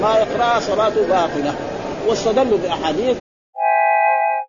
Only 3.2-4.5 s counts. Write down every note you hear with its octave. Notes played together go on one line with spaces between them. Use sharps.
C5 E5 G5 G#5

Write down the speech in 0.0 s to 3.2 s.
ما يقرا صلاته باطلة. واستدلوا بأحاديث.